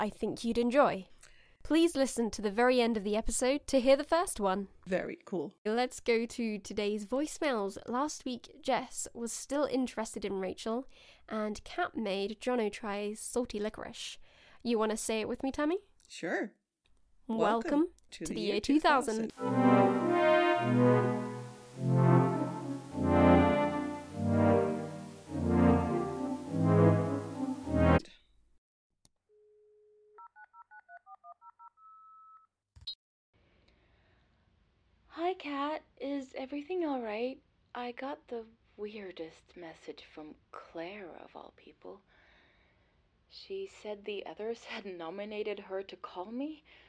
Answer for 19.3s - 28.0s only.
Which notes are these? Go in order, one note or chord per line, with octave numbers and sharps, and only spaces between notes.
B2 G3 C4 A4 B4
G#4 A#4
D#4 F4
B2 G#3 B3
C3 F3 A3
D4 E4
C#4 D#4
C#4
F2 D3 F3 G#3 C4 D4
G2 D#3 G3 A#3
F2 D3 F3 A#3 C#4 D#4
C4 D4
F4 G4
C4 D4
G#2 E3 G#3 C4 C#4
C4
C#4
C4 D4
E2 B2 G#3 C4 C#4 D#4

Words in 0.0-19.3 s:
I think you'd enjoy. Please listen to the very end of the episode to hear the first one. Very cool. Let's go to today's voicemails. Last week, Jess was still interested in Rachel, and Kat made Jono try salty licorice. You want to say it with me, Tammy? Sure. Welcome, Welcome to, to, the, year 2000.